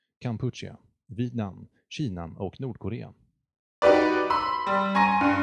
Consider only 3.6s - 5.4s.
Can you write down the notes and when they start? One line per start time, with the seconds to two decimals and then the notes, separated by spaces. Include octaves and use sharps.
3.82 D#4 F#4 G4 B4 D5
4.30 B5 C6 E6
4.67 G3
4.95 G#5 A#5 C6 C#6 A#6 D#7
5.21 G2